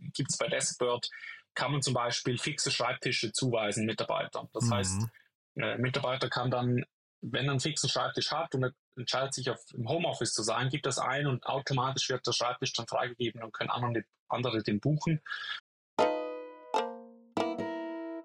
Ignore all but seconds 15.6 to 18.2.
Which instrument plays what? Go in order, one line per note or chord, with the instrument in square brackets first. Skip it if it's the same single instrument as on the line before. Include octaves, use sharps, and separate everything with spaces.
[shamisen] D#4 F4 A4 [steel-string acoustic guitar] B4 D#5
[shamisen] A#3 C5 A5
[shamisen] A#3 B3 [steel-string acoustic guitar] E4
[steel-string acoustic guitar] E4 A#4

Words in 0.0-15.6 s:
gibt es bei Deskbird, kann man zum Beispiel fixe Schreibtische zuweisen Mitarbeitern. Das mhm. heißt, äh, Mitarbeiter kann dann wenn er einen fixen Schreibtisch hat und entscheidet sich, auf, im Homeoffice zu sein, gibt das ein und automatisch wird der Schreibtisch dann freigegeben und können andere, andere den buchen.